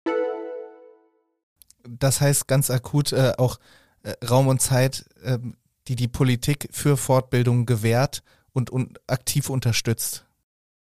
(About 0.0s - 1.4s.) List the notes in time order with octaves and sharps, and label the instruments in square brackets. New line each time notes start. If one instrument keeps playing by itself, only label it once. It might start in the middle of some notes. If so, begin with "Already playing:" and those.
[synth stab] E4 A4 B4 E5 F#5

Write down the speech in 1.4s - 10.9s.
das heißt ganz akut äh, auch äh, Raum und Zeit, äh, die die Politik für Fortbildung gewährt und, und aktiv unterstützt.